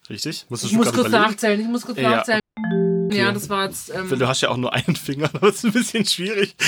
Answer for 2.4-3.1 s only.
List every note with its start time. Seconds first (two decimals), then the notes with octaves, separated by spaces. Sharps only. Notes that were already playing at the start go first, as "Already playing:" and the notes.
2.57 A3
2.64 F3
2.71 G4